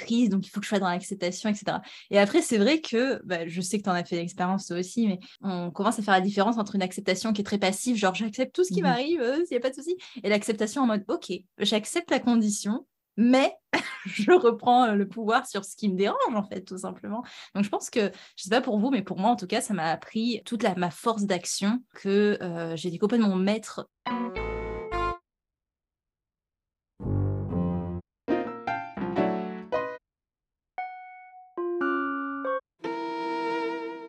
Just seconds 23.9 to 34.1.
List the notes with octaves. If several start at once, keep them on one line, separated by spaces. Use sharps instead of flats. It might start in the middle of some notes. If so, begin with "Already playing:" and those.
F#3 A#3 B3 B5
A1 B2 F3 G#3 A4
G#1 F4
G1
F2
A#3 C4 D#4 F4
A#3 E6
F5 G5 A5
C2 F3
F#3 A3 D4 E4 F#4
B4 D#5 C6
F#5
F4
C#4 D6 F6 F#6
C5 C#6
E4 A#4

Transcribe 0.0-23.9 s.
prise, donc il faut que je sois dans l'acceptation, etc. Et après, c'est vrai que, bah, je sais que tu en as fait l'expérience toi aussi, mais on commence à faire la différence entre une acceptation qui est très passive, genre j'accepte tout ce qui mmh m'arrive, euh, s'il n'y a pas de souci, et l'acceptation en mode, ok, j'accepte la condition, mais je reprends euh, le pouvoir sur ce qui me dérange en fait tout simplement. Donc je pense que je sais pas pour vous mais pour moi en tout cas ça m'a appris toute la, ma force d'action que euh, j'ai été mon maître.